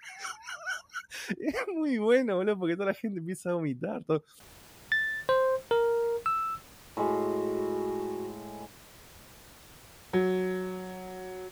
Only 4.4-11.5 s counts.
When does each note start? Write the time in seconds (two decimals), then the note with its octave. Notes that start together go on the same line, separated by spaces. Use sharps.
4.92 A6
5.29 C5
5.71 A#4
6.26 E6
6.97 A2 G#3 F#4
10.13 F#3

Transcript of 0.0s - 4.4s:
Es muy bueno, boludo, porque toda la gente empieza a vomitar.